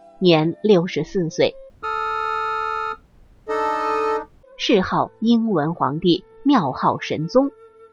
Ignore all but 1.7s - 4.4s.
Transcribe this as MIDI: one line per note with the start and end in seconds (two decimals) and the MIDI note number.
1.83 2.92 69
1.83 2.92 87
1.83 2.92 89
3.49 4.22 62
3.49 4.22 63
3.49 4.16 69
3.49 4.16 75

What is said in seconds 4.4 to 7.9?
谥号英文皇帝，庙号神宗。